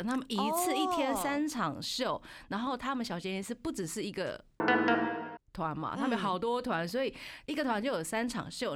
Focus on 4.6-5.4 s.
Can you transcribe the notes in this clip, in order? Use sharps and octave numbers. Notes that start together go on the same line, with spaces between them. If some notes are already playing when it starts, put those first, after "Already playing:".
Already playing: G#2 E3 A3
B3
A#3